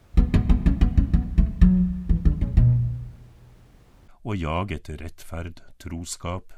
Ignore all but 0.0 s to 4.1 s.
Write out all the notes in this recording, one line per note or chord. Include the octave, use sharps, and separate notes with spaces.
B3
B3
B3
C#4
B3
C#4
B3
A3
F#3
E3
D3
C#3
B2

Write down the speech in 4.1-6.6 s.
og jag etter rettferd, troskap,